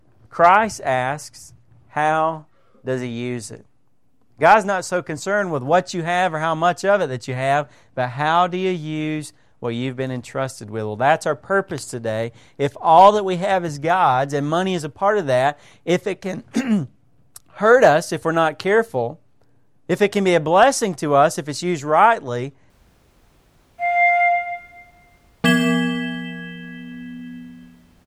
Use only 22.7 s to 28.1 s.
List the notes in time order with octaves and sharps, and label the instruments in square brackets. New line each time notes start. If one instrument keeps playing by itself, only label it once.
[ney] F5
[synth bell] F3 B3 G#6 B6 E7 G7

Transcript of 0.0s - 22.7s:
Christ asks, How does he use it? God's not so concerned with what you have or how much of it that you have, but how do you use what you've been entrusted with? Well, that's our purpose today. If all that we have is God's and money is a part of that, if it can hurt us if we're not careful, if it can be a blessing to us if it's used rightly,